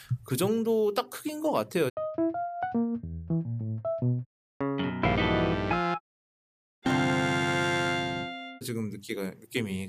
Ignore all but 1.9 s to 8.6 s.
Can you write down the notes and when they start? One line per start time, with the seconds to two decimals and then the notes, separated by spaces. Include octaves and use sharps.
1.97 D#5
2.18 E4
2.34 F5
2.63 F#5
2.75 A#3
3.03 E2
3.30 E3
3.45 A#2
3.61 A2
3.85 E5
4.02 B2
4.61 C#3
4.79 F#2 B2
5.03 A#1 G2 D3 D#3 E4 F5
5.18 E3 D#4 E4 F#4 A4 D#5
5.71 F3 G#5 E6
6.86 C2 G2 D3 F3 C4 F5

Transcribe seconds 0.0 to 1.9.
그 정도 딱 크기인 것 같아요.